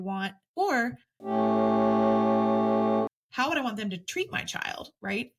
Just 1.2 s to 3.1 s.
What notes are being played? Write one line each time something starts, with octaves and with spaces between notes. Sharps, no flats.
A2 A3 C#4 G4